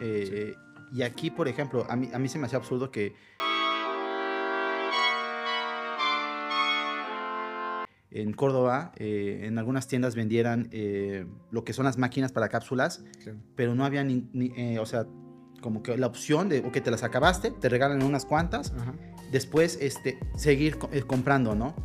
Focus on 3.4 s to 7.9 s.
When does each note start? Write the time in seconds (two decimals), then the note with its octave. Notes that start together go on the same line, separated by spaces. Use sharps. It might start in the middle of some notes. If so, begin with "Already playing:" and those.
Already playing: A3 C#4 E4 G4 C#6 D#6
3.86 A#3 C#4 E4 G4
4.91 A#3 D#4 F#4 B5 C#6
5.44 B5 C#6
5.97 A3 D4 F#4 C6 D6
6.50 C#6 D#6
7.03 A3 C4 F4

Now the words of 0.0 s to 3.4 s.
Eh, Y aquí, por ejemplo, a mí, a mí se me hacía absurdo que